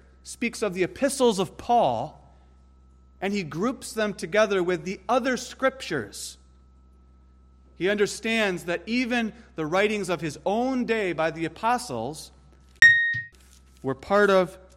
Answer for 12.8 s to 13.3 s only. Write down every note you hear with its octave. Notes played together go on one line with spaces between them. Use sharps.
A#6